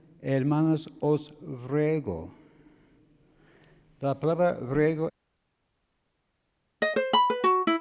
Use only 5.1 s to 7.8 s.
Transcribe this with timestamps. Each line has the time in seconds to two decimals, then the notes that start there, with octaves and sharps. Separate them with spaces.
6.82 D#5
6.96 C5
7.13 B5
7.30 B4
7.44 F#4
7.67 E4